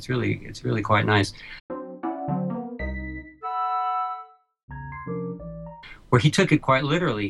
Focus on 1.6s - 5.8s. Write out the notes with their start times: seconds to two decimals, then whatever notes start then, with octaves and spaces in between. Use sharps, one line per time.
1.70 F#3 C4 D4
2.03 C#4 E4 D5 F#5
2.28 D3 F#3 C4
2.50 A#3 B3
2.79 C2 D#4 B6
3.42 A4 F#5 B5 E6
4.68 B1 E2 C#3 A#5 G#6
4.92 C6 G#6 C7
5.06 C3 F3 C#4 D4 A#4 D6
5.39 A1 E3 D5
5.66 A#5